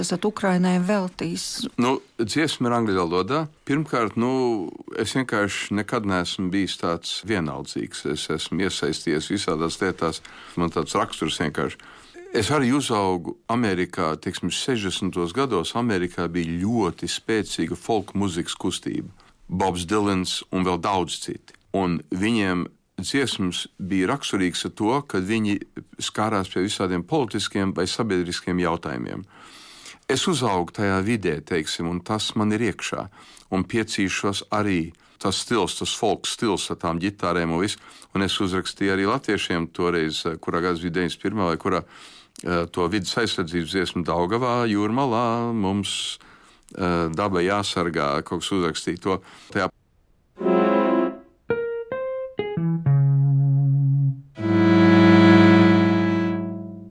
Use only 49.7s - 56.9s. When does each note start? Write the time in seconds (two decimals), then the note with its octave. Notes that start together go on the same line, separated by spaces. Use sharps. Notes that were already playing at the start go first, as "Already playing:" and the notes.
50.41 F#3 G#3 C4 E4 F4
51.50 A#4
51.92 C5
52.39 G#4
52.57 E3
52.86 C#3
54.40 G#2 F#3 E4